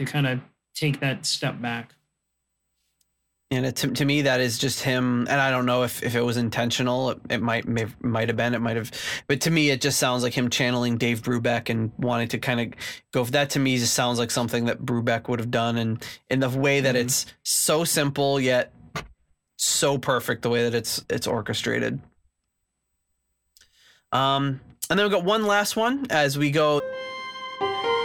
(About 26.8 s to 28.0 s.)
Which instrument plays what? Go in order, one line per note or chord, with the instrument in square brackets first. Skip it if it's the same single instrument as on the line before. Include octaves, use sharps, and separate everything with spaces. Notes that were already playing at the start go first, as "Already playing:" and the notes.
Already playing: [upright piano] C5
[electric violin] C6
[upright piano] G4 [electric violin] C6
[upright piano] A#4